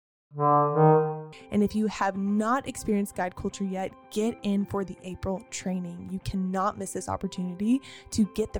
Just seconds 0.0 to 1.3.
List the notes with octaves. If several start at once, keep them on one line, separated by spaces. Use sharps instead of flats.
D3
D#3